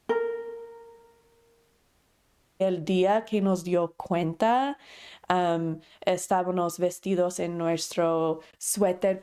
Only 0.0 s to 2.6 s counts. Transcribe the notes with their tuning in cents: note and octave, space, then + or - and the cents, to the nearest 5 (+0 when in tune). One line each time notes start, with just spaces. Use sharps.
A#4 -10